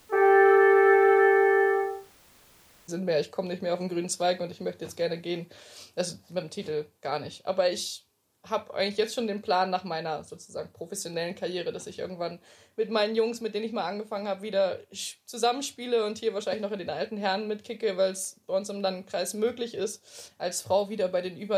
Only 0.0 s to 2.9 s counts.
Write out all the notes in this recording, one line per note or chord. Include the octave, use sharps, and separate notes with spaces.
G4 A4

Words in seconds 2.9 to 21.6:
Sinn mehr, ich komme nicht mehr auf den grünen Zweig und ich möchte jetzt gerne gehen. Ist mit dem Titel gar nicht. Aber ich habe eigentlich jetzt schon den Plan nach meiner sozusagen professionellen Karriere, dass ich irgendwann mit meinen Jungs, mit denen ich mal angefangen habe, wieder zusammenspiele und hier wahrscheinlich noch in den alten Herren mitkicke, weil es bei uns im Landkreis möglich ist, als Frau wieder bei den über